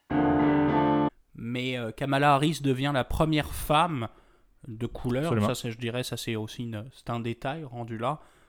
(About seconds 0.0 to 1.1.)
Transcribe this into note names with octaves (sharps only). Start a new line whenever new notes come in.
F1 E2 D3 F3 A#3
E2 D3 G3
D3 F3 A3 D4